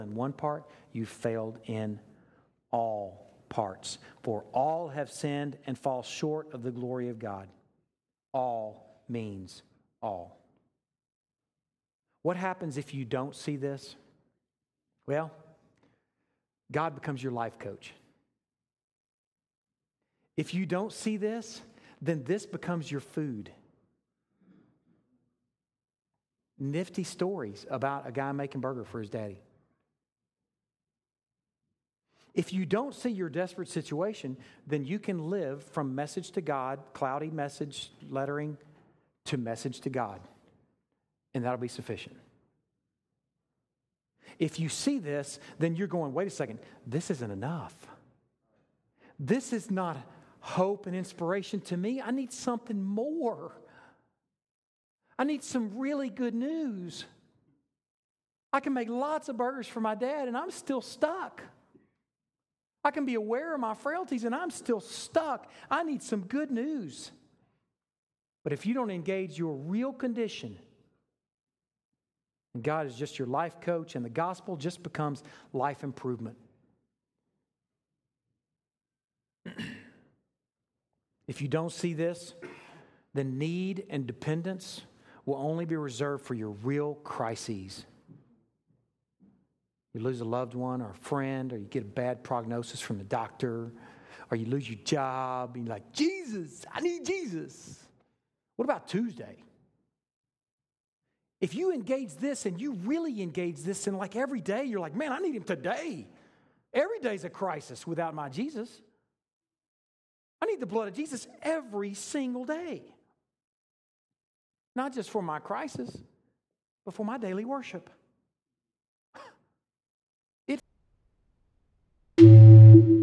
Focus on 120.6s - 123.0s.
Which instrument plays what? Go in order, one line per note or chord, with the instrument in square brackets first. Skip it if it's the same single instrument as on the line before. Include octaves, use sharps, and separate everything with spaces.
[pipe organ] A2